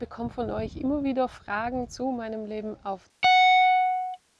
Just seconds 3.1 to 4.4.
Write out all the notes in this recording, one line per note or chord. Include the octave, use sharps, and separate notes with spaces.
F#5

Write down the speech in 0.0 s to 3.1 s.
bekomme von euch immer wieder Fragen zu meinem Leben auf